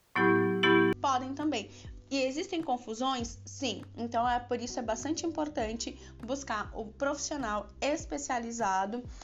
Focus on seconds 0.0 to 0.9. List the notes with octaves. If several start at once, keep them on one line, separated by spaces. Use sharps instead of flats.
A2 F#3 B3 E4 G4
A2 F#3 B3 E4 G4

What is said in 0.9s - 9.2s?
Podem também. E existem confusões? Sim. Então é por isso é bastante importante buscar o profissional especializado